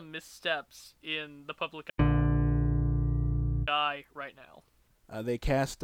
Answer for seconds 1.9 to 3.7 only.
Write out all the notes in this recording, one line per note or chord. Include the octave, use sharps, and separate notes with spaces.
A#1 D3